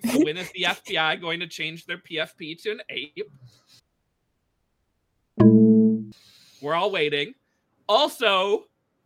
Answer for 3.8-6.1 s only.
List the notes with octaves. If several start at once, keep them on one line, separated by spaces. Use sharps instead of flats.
A#2 G#3 A3 E4